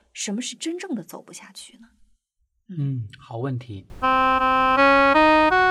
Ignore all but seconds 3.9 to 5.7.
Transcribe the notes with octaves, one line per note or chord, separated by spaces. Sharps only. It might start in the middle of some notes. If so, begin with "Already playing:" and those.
C4
C4
C#4
D#4
F#4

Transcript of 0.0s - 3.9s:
什么是真正的走不下去呢？嗯，好问题。